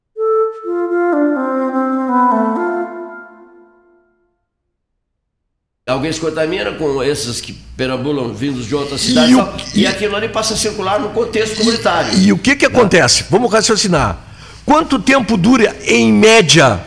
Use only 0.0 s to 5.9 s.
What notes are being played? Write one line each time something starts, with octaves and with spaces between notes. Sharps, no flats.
A4
F4
F4
D4
C4
C4
B3
A3
F4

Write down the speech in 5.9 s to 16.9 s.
Alguém se contamina com esses que perambulam vindos de outras cidades, e, o, e, e, aquilo ali passa a circular no contexto comunitário. E, e o que, que acontece? Vamos raciocinar. Quanto tempo dura, em média,